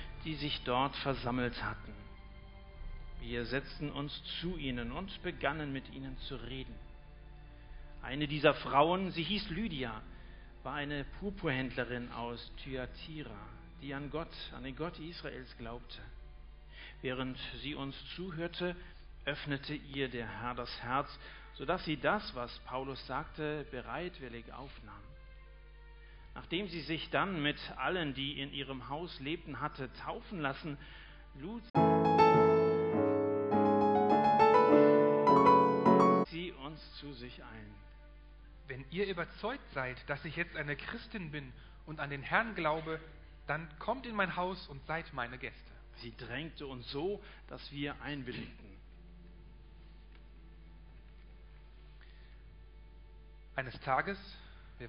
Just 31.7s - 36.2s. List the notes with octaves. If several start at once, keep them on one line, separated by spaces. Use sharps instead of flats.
F#2 E3 A3 G#5
G#5
A4 A5
F#2 E3 A3
G#2 G#3 C#4
G#2 G#3 C#4 G#5
G#5
G#5
F#5
D3 A3 D4 G#5
G#5
A4 A5
B4 B5
D3 A3 D4
C#3 F#3 A3 B5
C#6
B4 B5
C#3 F#3 A3 B5
C#6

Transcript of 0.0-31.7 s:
die sich dort versammelt hatten. Wir setzten uns zu ihnen und begannen mit ihnen zu reden. Eine dieser Frauen, sie hieß Lydia, war eine Purpurhändlerin aus Thyatira, die an Gott, an den Gott Israels glaubte. Während sie uns zuhörte, öffnete ihr der Herr das Herz, sodass sie das, was Paulus sagte, bereitwillig aufnahm. Nachdem sie sich dann mit allen, die in ihrem Haus lebten, hatte taufen lassen, lud